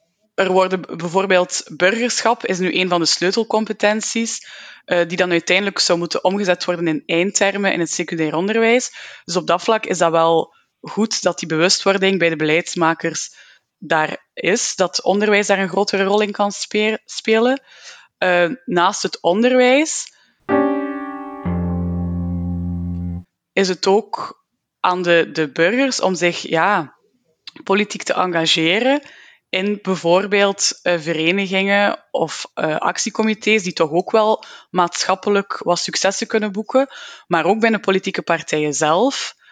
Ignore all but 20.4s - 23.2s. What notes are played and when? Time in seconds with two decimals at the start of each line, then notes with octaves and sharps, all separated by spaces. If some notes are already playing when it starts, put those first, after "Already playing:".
20.49 C#4 D4 G4
21.45 F2